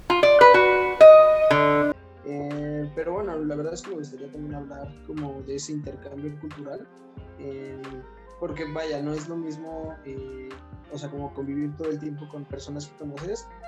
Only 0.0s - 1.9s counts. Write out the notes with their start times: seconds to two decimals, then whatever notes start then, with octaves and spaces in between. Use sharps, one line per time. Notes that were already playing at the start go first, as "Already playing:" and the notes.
0.10 F4
0.23 D5
0.41 B4
0.54 F#4
1.01 D#5
1.51 D3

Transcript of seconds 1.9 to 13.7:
Eh, pero bueno, la verdad es que me gustaría también hablar como de ese intercambio cultural, eh, porque vaya, no es lo mismo eh, o sea, como convivir todo el tiempo con personas que conoces,